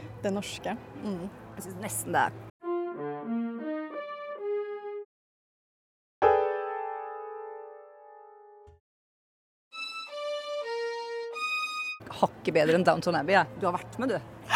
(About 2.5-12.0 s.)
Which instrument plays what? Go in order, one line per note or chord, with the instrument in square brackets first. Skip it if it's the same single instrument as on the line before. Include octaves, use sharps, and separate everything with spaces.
[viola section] F4
D3
A#3
D#4
D5
G#4
[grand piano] G#4 A4 B4 D5 G5 G#5
[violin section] E6
D5
A#4
D#6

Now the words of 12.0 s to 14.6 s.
hakket bedre enn Downton Abbey. jeg. Du har vært med, du.